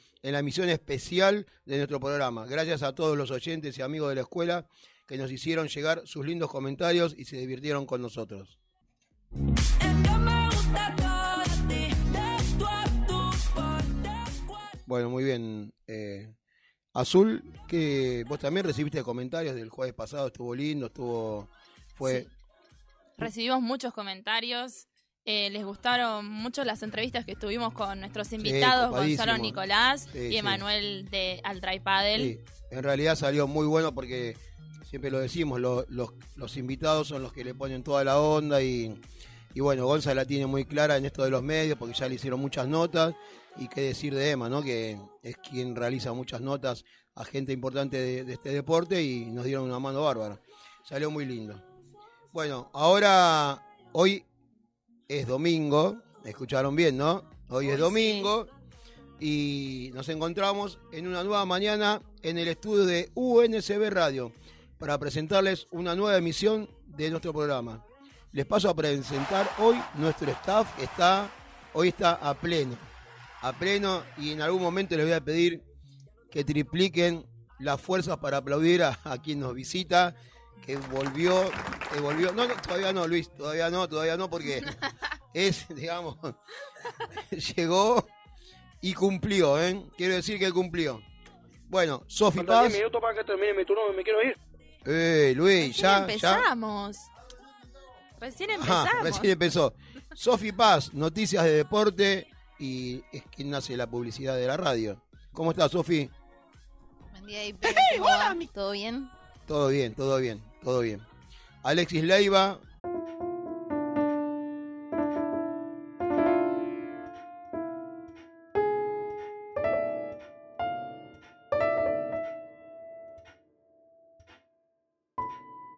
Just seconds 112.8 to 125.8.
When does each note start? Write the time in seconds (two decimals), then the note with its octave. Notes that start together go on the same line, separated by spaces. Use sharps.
112.84 F4
112.94 E4
113.20 F4
113.46 E4
113.70 D4
113.96 D4
114.92 E4
114.98 D4
115.16 E4
115.33 E4
116.00 F4
116.10 D4
116.18 E4
116.26 F4
117.53 E4
118.55 G#4
119.56 D5
119.64 E5
119.73 D5
120.59 F5
121.52 D5
121.60 E5
121.77 E5
121.86 D5
122.12 E5
125.18 B5